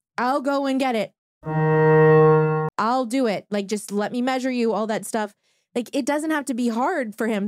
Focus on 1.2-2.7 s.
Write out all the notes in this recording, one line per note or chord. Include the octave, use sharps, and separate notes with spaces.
D#3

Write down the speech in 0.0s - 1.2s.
I'll go and get it.